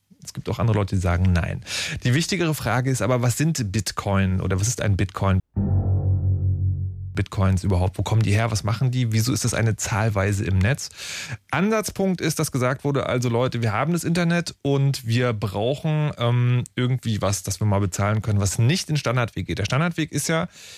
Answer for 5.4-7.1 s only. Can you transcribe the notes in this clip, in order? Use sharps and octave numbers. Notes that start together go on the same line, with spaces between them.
F#1 G2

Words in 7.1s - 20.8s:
Bitcoins überhaupt? Wo kommen die her? Was machen die? Wieso ist das eine Zahlweise im Netz? Ansatzpunkt ist, dass gesagt wurde, also Leute, wir haben das Internet und wir brauchen ähm, irgendwie was, das wir mal bezahlen können, was nicht den Standardweg geht. Der Standardweg ist ja,